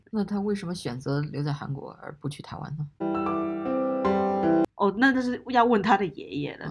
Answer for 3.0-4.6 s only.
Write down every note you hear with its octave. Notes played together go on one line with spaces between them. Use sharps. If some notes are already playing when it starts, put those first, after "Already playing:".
Already playing: E3 G3
E6
E3 D6
C4
G3 C6
E3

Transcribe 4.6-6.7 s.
哦，那那是要问他的爷爷了。